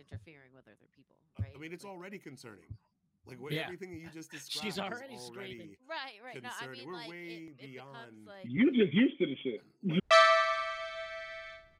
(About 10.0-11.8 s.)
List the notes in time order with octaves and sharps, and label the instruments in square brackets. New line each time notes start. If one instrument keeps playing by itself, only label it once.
[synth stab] E5 D6 G6 A6 B6 C#7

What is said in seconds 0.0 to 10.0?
interfering with other people. Right. I mean, it's Like- already concerning. Like what, Yeah. everything that you just described. She's is already screaming. Right, right. No, I mean, We're like, way it, it beyond- like You just used to the shit.